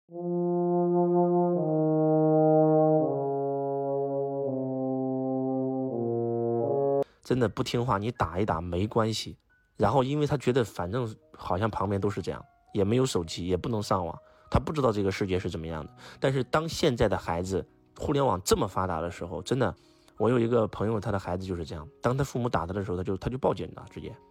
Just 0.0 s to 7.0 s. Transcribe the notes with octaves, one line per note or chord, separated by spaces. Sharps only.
F3
D#3
C#3
C3
A#2
C#3